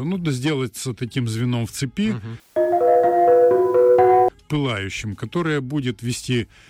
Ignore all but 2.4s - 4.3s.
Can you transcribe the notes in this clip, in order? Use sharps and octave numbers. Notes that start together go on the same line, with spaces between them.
F4 D#5
F5
B4
D#5
F4 F5
B4
F#4
B4
F#4 F#5